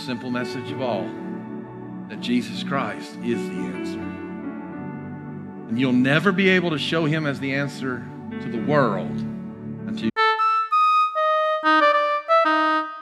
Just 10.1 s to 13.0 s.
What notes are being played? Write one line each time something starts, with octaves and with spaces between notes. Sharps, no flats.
A4
E6
D#6
D#5
D#4
D5
D5
E5
D#4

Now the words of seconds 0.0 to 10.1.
simple message of all that Jesus Christ is the answer. And you'll never be able to show him as the answer to the world until